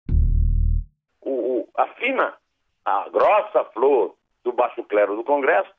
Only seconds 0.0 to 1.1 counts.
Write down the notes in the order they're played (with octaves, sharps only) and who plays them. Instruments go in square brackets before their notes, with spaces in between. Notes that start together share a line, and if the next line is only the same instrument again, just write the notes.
[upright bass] D#1 D2